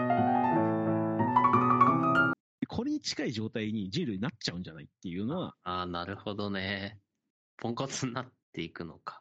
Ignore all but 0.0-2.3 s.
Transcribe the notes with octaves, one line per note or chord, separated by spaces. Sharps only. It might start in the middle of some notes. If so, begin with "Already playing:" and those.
Already playing: B2 D#5
F5
B2 F#5
G5
G#5
A5
A2 E3
A2 E3
B2 A#5
A5
B5
C#6
B2 D6
D#6
D6
C#6
C3 E3 D6
D#6
F6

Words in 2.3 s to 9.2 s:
これに近い状態に人類になっちゃうんじゃないっていうのは、ああ、なるほどね。ポンコツになっていくのか。